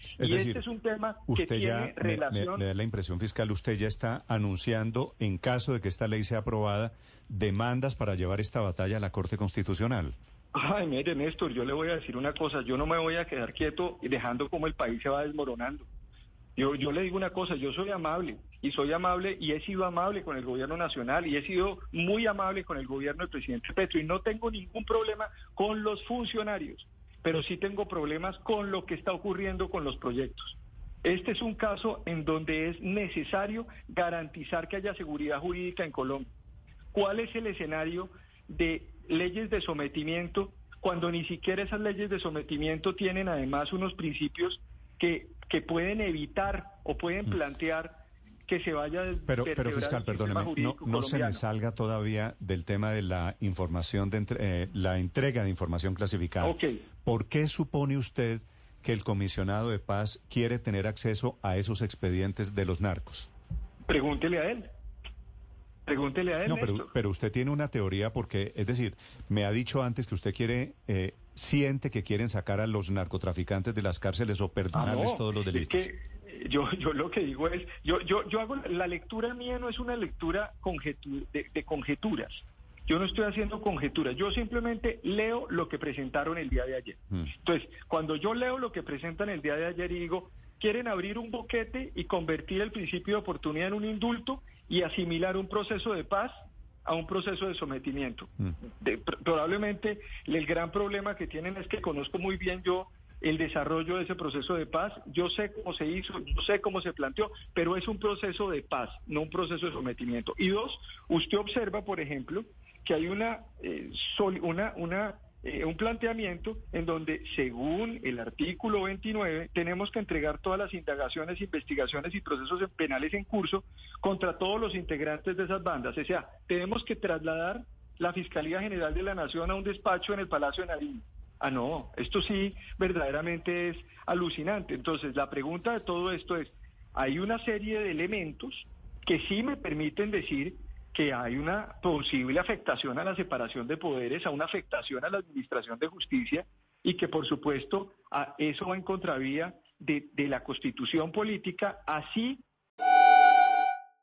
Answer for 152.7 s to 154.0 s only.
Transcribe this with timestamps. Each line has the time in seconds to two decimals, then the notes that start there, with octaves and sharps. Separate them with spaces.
152.82 F#5 G5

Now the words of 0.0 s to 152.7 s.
y este es un tema que tiene relación... Me, da la impresión fiscal, usted ya está anunciando, en caso de que esta ley sea aprobada, demandas para llevar esta batalla a la Corte Constitucional. Ay, mire, Néstor, yo le voy a decir una cosa, yo no me voy a quedar quieto dejando como el país se va desmoronando. Yo, yo le digo una cosa, yo soy amable y soy amable y he sido amable con el gobierno nacional y he sido muy amable con el gobierno del presidente Petro y no tengo ningún problema con los funcionarios, pero sí tengo problemas con lo que está ocurriendo con los proyectos. Este es un caso en donde es necesario garantizar que haya seguridad jurídica en Colombia. ¿Cuál es el escenario de leyes de sometimiento cuando ni siquiera esas leyes de sometimiento tienen además unos principios que, que pueden evitar o pueden mm. plantear que se vaya pero pero fiscal perdóneme no, no se me salga todavía del tema de la información de eh, la entrega de información clasificada. Okay. ¿por qué supone usted que el comisionado de paz quiere tener acceso a esos expedientes de los narcos pregúntele a él. Pregúntele a él no pero, pero usted tiene una teoría porque es decir me ha dicho antes que usted quiere eh, siente que quieren sacar a los narcotraficantes de las cárceles o perdonarles ah, todos los delitos yo, yo lo que digo es, yo, yo, yo hago, la lectura mía no es una lectura de, conjeturas. Yo no estoy haciendo conjeturas, yo simplemente leo lo que presentaron el día de ayer. Mm. Entonces, cuando yo leo lo que presentan el día de ayer y digo, quieren abrir un boquete y convertir el principio de oportunidad en un indulto y asimilar un proceso de paz a un proceso de sometimiento. Mm. probablemente el gran problema que tienen es que conozco muy bien yo el desarrollo de ese proceso de paz. Yo sé cómo se hizo, yo sé cómo se planteó, pero es un proceso de paz, no un proceso de sometimiento. Y dos, usted observa, por ejemplo, que hay una, eh, una, una eh, un planteamiento en donde, según el artículo 29, tenemos que entregar todas las indagaciones, investigaciones y procesos penales en curso contra todos los integrantes de esas bandas. O sea, tenemos que trasladar la Fiscalía General de la Nación a un despacho en el Palacio de Nariño. Ah, no, esto sí verdaderamente es alucinante. Entonces, la pregunta de todo esto es, hay una serie de elementos que sí me permiten decir que hay una posible afectación a la separación de poderes, a una afectación a la administración de justicia y que por supuesto eso va en contravía de la constitución política, así